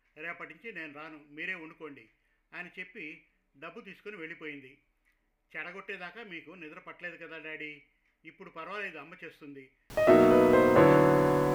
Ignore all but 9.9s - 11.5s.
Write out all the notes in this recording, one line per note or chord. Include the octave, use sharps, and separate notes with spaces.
D#5
B2 F#3 A#3 D#4 E5
B4
C5
D3 F#3 B3 E4 C#5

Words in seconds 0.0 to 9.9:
రేపటి నుంచి నేను రాను మీరే వండుకోండి అని చెప్పి డబ్బు తీసుకుని వెళ్ళిపోయింది. చెడగొట్టేదాకా మీకు నిద్ర పట్టలేదు కదా డాడీ? ఇప్పుడు పర్వాలేదు అమ్మ చేస్తుంది.